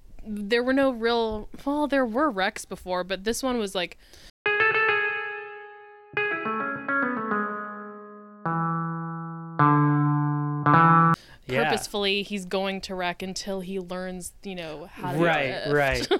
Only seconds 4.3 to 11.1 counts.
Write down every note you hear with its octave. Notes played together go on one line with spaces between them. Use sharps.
G#4
A4
A4
G#4
G#4
E4
A3
C#4
C#4
B3
A3
G#3
E3
D3
D3
E3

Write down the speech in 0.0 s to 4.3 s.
there were no real well there were wrecks before, but this one was like